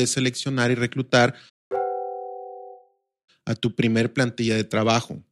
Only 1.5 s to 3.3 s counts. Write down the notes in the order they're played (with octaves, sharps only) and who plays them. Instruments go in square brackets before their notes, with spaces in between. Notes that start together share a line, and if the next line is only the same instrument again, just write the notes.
[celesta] G4 B4 C5 F#5 G5